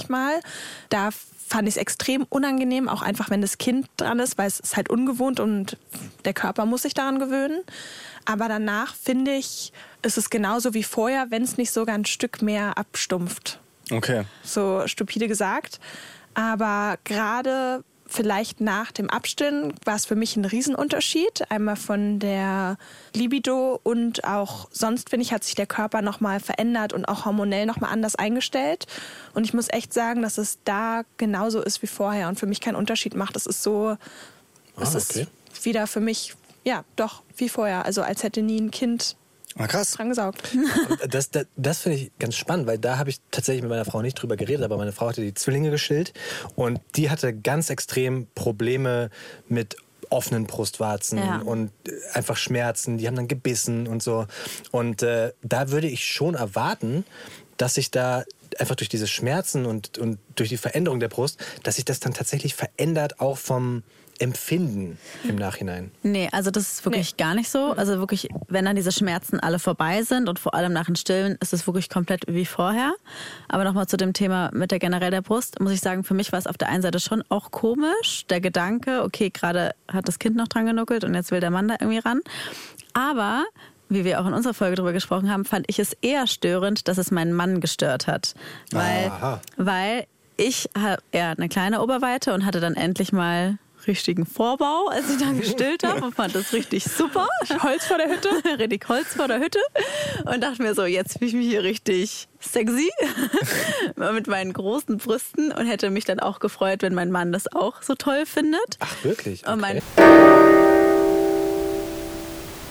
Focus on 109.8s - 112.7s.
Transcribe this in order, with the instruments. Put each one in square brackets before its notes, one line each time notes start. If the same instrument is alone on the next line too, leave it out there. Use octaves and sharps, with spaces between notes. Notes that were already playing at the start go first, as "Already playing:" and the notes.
[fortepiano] D3 F#3 [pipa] D#3 D#4 [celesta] E4 D5 E5 [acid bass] G4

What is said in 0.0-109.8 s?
ich mal, da fand ich es extrem unangenehm, auch einfach wenn das Kind dran ist, weil es ist halt ungewohnt und der Körper muss sich daran gewöhnen. Aber danach finde ich, ist es genauso wie vorher, wenn es nicht sogar ein Stück mehr abstumpft Okay. so stupide gesagt. Aber gerade vielleicht nach dem Abstillen war es für mich ein Riesenunterschied. Einmal von der Libido und auch sonst, finde ich, hat sich der Körper nochmal verändert und auch hormonell nochmal anders eingestellt. Und ich muss echt sagen, dass es da genauso ist wie vorher und für mich keinen Unterschied macht. Es ist so, es Ah, okay. ist wieder für mich, ja, doch, wie vorher. Also als hätte nie ein Kind Ah, krass. dran gesaugt. Das, das, das finde ich ganz spannend, weil da habe ich tatsächlich mit meiner Frau nicht drüber geredet, aber meine Frau hatte die Zwillinge gestillt und die hatte ganz extrem Probleme mit offenen Brustwarzen Ja. und äh, einfach Schmerzen, die haben dann gebissen und so. Und äh, da würde ich schon erwarten, dass sich da einfach durch diese Schmerzen und, und durch die Veränderung der Brust, dass sich das dann tatsächlich verändert, auch vom Empfinden im Nachhinein. Nee, also das ist wirklich gar nicht so. Also wirklich, wenn dann diese Schmerzen alle vorbei sind und vor allem nach dem Stillen ist es wirklich komplett wie vorher. Aber nochmal zu dem Thema mit der generell der Brust, muss ich sagen, für mich war es auf der einen Seite schon auch komisch, der Gedanke, okay, gerade hat das Kind noch dran genuckelt und jetzt will der Mann da irgendwie ran. Aber wie wir auch in unserer Folge drüber gesprochen haben, fand ich es eher störend, dass es meinen Mann gestört hat. Weil, Aha. weil ich habe eher eine kleine Oberweite und hatte dann endlich mal richtigen Vorbau, als ich dann gestillt habe und fand das richtig super. Holz vor der Hütte? richtig Holz vor der Hütte und dachte mir so, jetzt fühle ich mich hier richtig sexy mit meinen großen Brüsten und hätte mich dann auch gefreut, wenn mein Mann das auch so toll findet. Ach, wirklich? Und mein Okay.